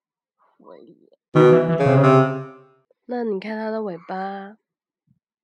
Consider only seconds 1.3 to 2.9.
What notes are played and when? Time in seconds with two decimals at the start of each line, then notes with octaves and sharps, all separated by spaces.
1.35 B2 D#3
1.52 E3
1.68 E3
1.79 C#3
1.86 C3
1.97 C#3
2.03 C3